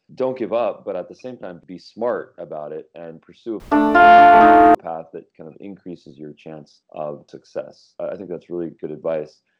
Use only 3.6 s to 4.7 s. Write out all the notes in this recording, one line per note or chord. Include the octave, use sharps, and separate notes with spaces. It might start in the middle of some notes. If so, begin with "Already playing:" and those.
A3 D4
F4
A3
D4
A3
D#4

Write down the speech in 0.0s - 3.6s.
don't give up, but at the same time, be smart about it and pursue a